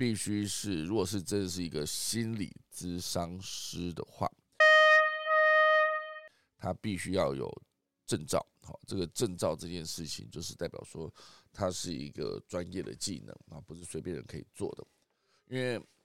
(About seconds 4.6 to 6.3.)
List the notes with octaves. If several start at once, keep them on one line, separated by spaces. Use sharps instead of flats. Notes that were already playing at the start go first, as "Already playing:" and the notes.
Already playing: D#5
D#5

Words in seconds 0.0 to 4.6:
必须是如果是真的是一个心理咨商师的话，